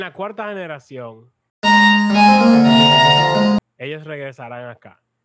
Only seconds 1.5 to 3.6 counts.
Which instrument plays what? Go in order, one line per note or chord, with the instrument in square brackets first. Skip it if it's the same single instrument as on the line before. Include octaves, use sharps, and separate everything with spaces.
[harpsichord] G#3 [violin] A#5
[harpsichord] G3
[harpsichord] G#3 [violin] G#5
[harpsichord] C4
A#3
D3
[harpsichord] C3 [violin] A#5
[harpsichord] D3
C3
D3
F3
G#3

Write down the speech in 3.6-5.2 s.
ellos regresarán acá,